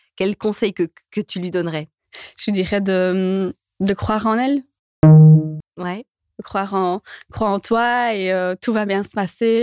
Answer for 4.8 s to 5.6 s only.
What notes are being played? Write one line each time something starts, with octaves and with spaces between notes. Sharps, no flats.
D#3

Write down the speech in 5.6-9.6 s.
Ouais. de croire en, croire en toi et euh, tout va bien se passer